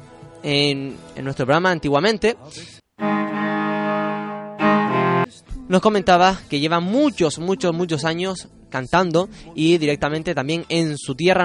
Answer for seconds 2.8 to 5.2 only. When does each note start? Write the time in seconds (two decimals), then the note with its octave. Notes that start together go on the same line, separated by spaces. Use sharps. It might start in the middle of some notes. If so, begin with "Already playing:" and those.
3.00 D#3 G#3
3.32 D#3 G#3
4.59 D#3 G#3
4.90 C3 F3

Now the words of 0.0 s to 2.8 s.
en, en nuestro programa antiguamente,